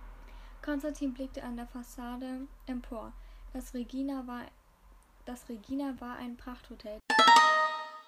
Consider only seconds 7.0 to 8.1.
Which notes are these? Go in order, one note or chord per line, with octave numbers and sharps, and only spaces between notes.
A5
E5
A#5
D#5